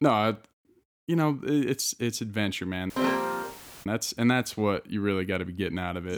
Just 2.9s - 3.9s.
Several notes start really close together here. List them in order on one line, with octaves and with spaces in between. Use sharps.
C4 G3 F3 A3 A#3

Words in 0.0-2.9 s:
no, I, you know, it's it's adventure, man.